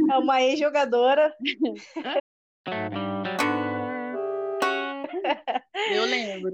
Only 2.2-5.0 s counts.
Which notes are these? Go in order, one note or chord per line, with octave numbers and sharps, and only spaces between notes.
G#2 F#3 A3
G2 G3
F#3 G3
G#2 D3 B3 F#4
G4 G#4 E5
C#4 F#4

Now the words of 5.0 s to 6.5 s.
Eu lembro.